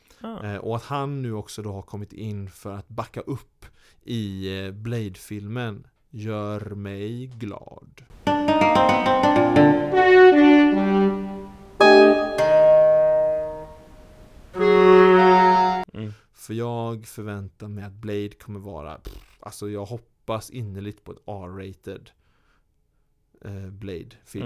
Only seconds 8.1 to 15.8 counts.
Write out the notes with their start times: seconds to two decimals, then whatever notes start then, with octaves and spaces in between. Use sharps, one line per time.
8.27 D4
8.48 D#4
8.61 A#3
8.75 C4
8.89 B3
9.06 C4
9.23 D4
9.36 A#2
9.56 D3
9.93 F#4
10.32 D4
10.73 G3
11.81 A3 D4 G4 D#5 G#5
12.38 D#3
14.59 F#3 F#4 G#4
15.15 F5 F#5 A#5